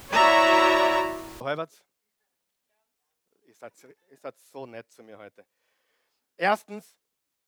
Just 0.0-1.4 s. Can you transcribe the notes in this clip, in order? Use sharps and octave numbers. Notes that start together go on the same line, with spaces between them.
E4 F#4 C#5 D5 E5 A#5